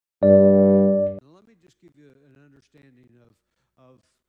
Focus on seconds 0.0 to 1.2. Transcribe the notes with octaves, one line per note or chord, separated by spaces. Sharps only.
G2 D5